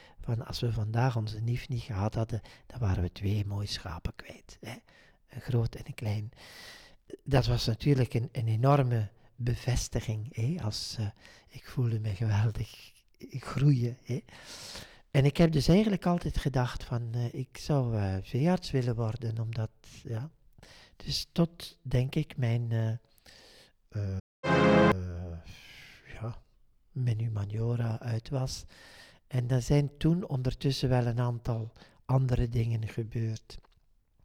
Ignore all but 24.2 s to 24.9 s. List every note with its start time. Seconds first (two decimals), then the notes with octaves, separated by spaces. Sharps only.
24.43 F2 C#3 E3 G#3 C5